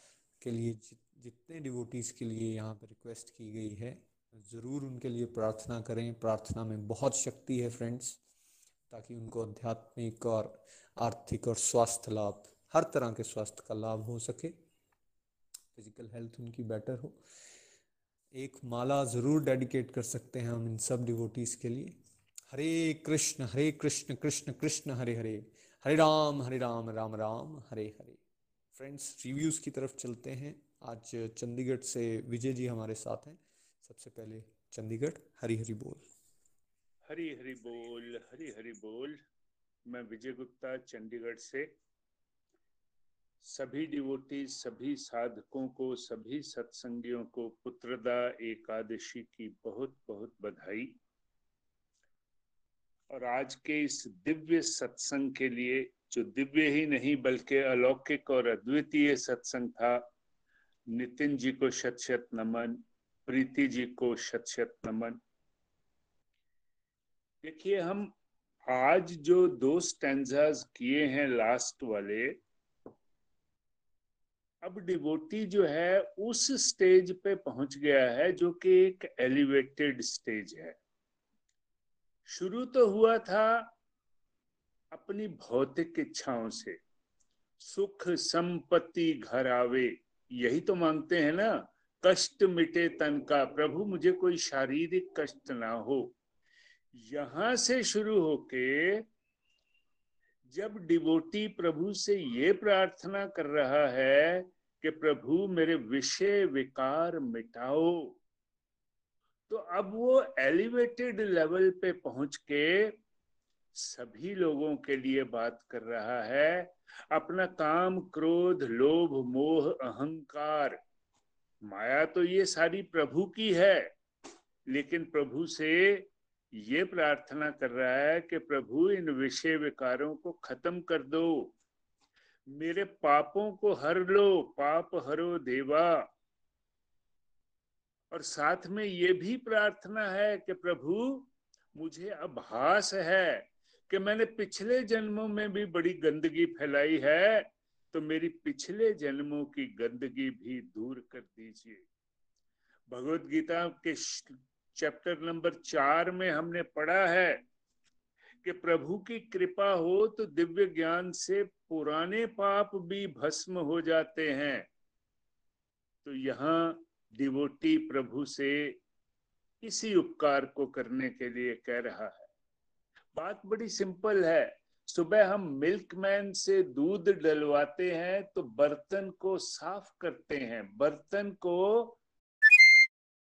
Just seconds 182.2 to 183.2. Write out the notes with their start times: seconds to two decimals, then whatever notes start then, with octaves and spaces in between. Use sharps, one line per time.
182.43 A6
182.51 D#7
182.58 C7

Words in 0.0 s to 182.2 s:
के लिए जि, जितने डिवोटीज़ के लिए यहाँ पर रिक्वेस्ट की गई है, ज़रूर उनके लिए प्रार्थना करें। प्रार्थना में बहुत शक्ति है फ्रेंड्स ताकि उनको आध्यात्मिक और आर्थिक और स्वास्थ्य लाभ, हर तरह के स्वास्थ्य का लाभ हो सके। फ़िज़िकल हेल्थ उनकी बेटर हो। एक माला ज़रूर डेडिकेट कर सकते हैं हम इन सब डिवोटीज़ के लिए। हरे कृष्ण हरे कृष्ण कृष्ण कृष्ण, हरे हरे। हरे राम हरे राम राम राम, हरे हरे। फ्रेंड्स रिव्यूज़ की तरफ़ चलते हैं। आज चंडीगढ़ से विजय जी हमारे साथ हैं। सबसे पहले चंडीगढ़ हरी हरी बोल। हरी हरी बोल हरी हरी बोल। मैं विजय गुप्ता, चंडीगढ़ से। सभी डिवोटी, सभी साधकों को, सभी सत्संगियों को पुत्रदा एकादशी की बहुत बहुत बधाई। और आज के इस दिव्य सत्संग के लिए, जो दिव्य ही नहीं, बल्कि अलौकिक और अद्वितीय सत्संग था नितिन जी को शत शत नमन, प्रीति जी को शत शत नमन। देखिए, हम आज जो दो स्टैंजाज किए हैं लास्ट वाले, अब डिवोटी जो है उस स्टेज पे पहुँच गया है जो कि एक एलिवेटेड स्टेज है। शुरू तो हुआ था अपनी भौतिक इच्छाओं से। सुख, संपत्ति, घर आवे। यही तो मांगते हैं ना, कष्ट मिटे तन का, प्रभु मुझे कोई शारीरिक कष्ट ना हो। यहाँ से शुरू होके जब डिबोटी प्रभु से ये प्रार्थना कर रहा है कि प्रभु मेरे विषय विकार मिटाओ तो अब वो एलिवेटेड लेवल पे पहुँच के सभी लोगों के लिए बात कर रहा है अपना काम, क्रोध, लोभ, मोह, अहंकार। माया तो ये सारी प्रभु की है, लेकिन प्रभु से ये प्रार्थना कर रहा है कि प्रभु, इन विषय विकारों को खत्म कर दो। मेरे पापों को हर लो, पाप हरो देवा। और साथ में ये भी प्रार्थना है कि प्रभु, मुझे आभास है कि मैंने पिछले जन्मों में भी बड़ी गंदगी फैलाई है तो मेरी पिछले जन्मों की गंदगी भी दूर कर दीजिए। भगवत गीता के चैप्टर नंबर चार में हमने पढ़ा है कि प्रभु की कृपा हो तो दिव्य ज्ञान से पुराने पाप भी भस्म हो जाते हैं। तो यहाँ डिवोटी प्रभु से इसी उपकार को करने के लिए कह रहा है। बात बड़ी सिंपल है। सुबह हम मिल्कमैन से दूध डलवाते हैं तो बर्तन को साफ़ करते हैं। बर्तन को